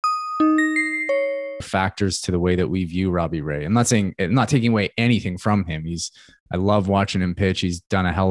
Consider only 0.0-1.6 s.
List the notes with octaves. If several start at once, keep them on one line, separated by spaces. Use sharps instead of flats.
D#6
D#4
A#6
C7
C#5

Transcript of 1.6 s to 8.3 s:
factors to the way that we view Robbie Ray. I'm not saying I'm not taking away anything from him. He's I love watching him pitch. He's done a hell